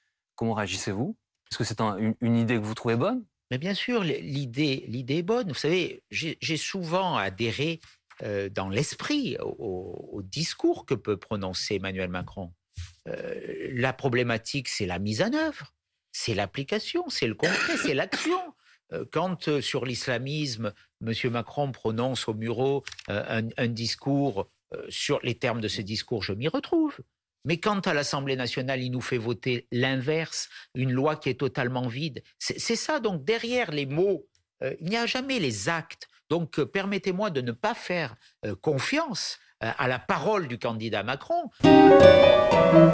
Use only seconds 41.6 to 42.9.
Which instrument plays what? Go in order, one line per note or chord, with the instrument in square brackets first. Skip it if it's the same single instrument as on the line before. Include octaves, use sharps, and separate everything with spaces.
[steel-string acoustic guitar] C#4 D#4 G4
[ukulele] F#4 C#5
[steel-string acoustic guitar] B3 D5 [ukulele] F#4 C#5
[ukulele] D#5 G#5
[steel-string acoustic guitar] E3 F#3 [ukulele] E5 A#5
[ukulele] E4 D#5